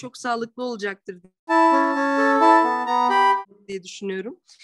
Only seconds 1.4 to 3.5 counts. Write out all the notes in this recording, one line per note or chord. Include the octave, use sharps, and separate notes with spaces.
E4 A5
C#4
C#4
A4
E4 A5
B3
B3 A#5
G4 B5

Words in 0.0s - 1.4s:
çok sağlıklı olacaktır